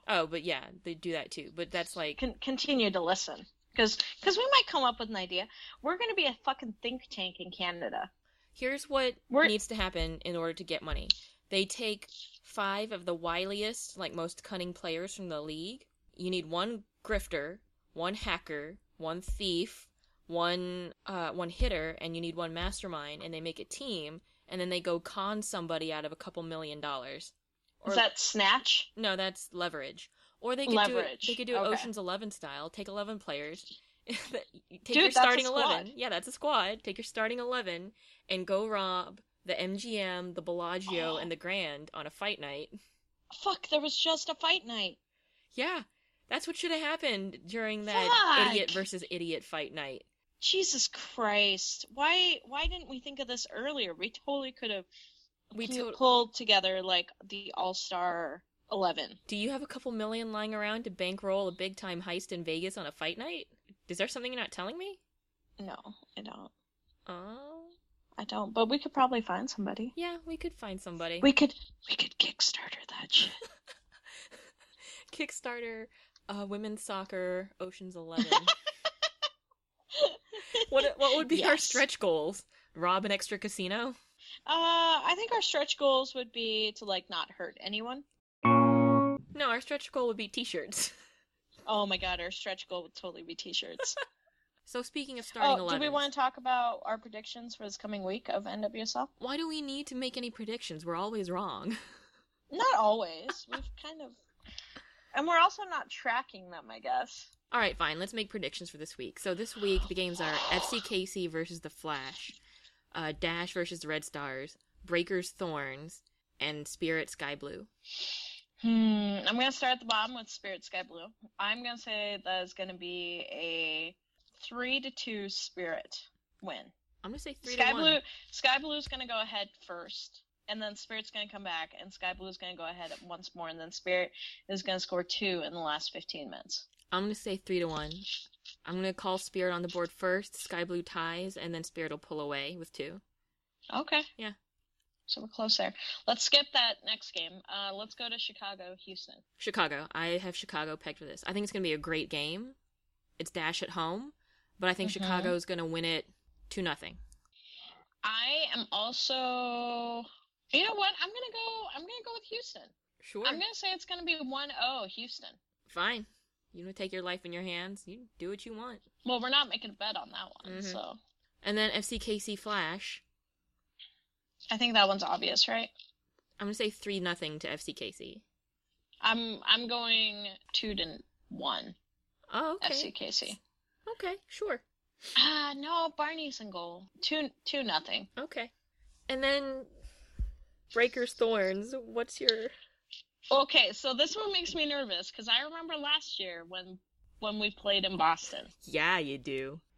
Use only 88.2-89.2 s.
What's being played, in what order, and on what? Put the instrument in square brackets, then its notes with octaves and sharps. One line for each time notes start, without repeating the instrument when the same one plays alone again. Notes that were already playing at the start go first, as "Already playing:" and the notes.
[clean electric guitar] A#2 [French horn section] C#4 [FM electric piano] C#6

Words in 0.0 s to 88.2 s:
Oh, but yeah, they do that too. But that's like Con- continue to listen because because we might come up with an idea. We're going to be a fucking think tank in Canada. here's what We're- needs to happen in order to get money. They take five of the wiliest, like most cunning players from the league. You need one grifter, one hacker, one thief, one uh, one hitter, and you need one mastermind. And they make a team, and then they go con somebody out of a couple million dollars. Or Is that snatch? no, that's leverage. Or they could Leverage. do it, they could do it Okay. Ocean's Eleven style. Take eleven players. Take Dude, your that's a starting squad. eleven. Yeah, that's a squad. Take your starting eleven and go rob the MGM, the Bellagio, Oh. and the Grand on a fight night. Fuck, there was just a fight night. Yeah, that's what should have happened during that Fuck. idiot versus idiot fight night. Jesus Christ. Why why didn't we think of this earlier? We totally could have We to- pulled together like the all-star 11. Do you have a couple million lying around to bankroll a big time heist in Vegas on a fight night? Is there something you're not telling me? No, I don't. Oh. I don't. But we could probably find somebody. Yeah, we could find somebody. We could we could Kickstarter that shit. Kickstarter, uh, women's soccer, Ocean's Eleven. what would be our stretch goals? Rob an extra casino? Uh, I think our stretch goals would be to like not hurt anyone.